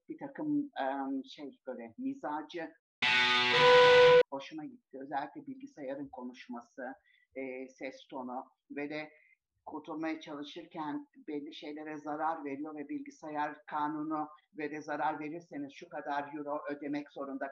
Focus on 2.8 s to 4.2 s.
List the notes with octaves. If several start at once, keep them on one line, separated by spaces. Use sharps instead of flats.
B2
D3 D#3 B4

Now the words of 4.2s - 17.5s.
hoşuma gitti. Özellikle bilgisayarın konuşması, e, ses tonu ve de kurtulmaya çalışırken belli şeylere zarar veriyor ve bilgisayar kanunu ve de zarar verirseniz şu kadar euro ödemek zorunda